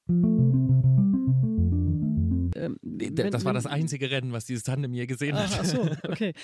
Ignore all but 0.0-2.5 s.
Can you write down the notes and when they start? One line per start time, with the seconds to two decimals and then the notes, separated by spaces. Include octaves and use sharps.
0.09 F3
0.23 A3
0.38 C3
0.54 C4
0.69 C3
0.84 C3
0.98 G3
1.13 C4
1.27 C3
1.43 A3
1.57 F2
1.72 D4
1.87 D#3
2.02 A3
2.17 F2
2.31 C4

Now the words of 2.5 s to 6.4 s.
Ähm, wenn- das war wenn- das einzige Rennen, was dieses Tandem je gesehen Ach, hat. ach so, okay.